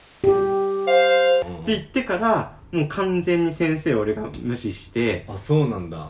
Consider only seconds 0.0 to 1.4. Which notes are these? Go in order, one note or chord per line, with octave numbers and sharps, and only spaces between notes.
G4
C5 F5